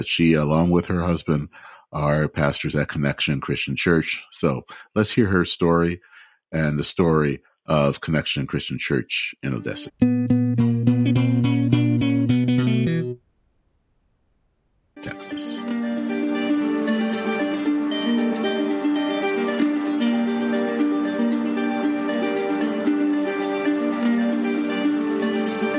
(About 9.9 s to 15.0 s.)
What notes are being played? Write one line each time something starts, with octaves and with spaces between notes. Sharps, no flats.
A#2 B3
A#2 B3
A#2 A#3
A#2 B3
C#4
A#2 C4
A#2 C#4
A#2 D4
A#2 C#4
B2 B3
B3
B2
A3
B2 E3